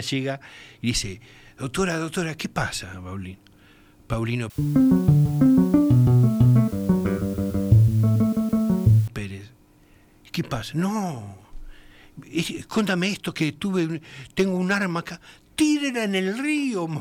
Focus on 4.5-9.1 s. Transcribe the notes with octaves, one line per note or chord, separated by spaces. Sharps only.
D3
C4
F#3
D3
D3
C4
F#3
D4
B2
B2
A3
B2
A3
G2
F#3
G2
G2
G2
G2
A2
A2
A3
A3
A3
A3
F#3
A2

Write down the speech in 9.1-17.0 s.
Pérez, ¿qué pasa? No, escóndame esto que tuve, tengo un arma acá, tírela en el río,